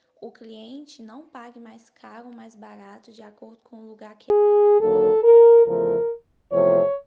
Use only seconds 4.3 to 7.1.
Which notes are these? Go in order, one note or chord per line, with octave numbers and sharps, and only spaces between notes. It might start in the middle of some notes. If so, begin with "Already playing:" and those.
Already playing: G#4
D#2 D3 F#3 A#3 A4
A#4
E2 C#3 F3 A3 A#4
E2 C3 F3 A3 C#5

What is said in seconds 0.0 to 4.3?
o cliente não pague mais caro ou mais barato de acordo com o lugar que